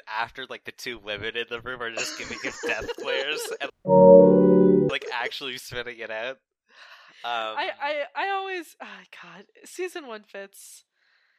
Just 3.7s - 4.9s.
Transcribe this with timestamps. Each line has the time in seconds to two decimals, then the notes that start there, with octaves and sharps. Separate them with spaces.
3.86 D2 D3 F#3 A#4 C#5
4.16 G4 B4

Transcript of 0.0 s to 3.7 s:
after like the two women in the room are just giving him death glares and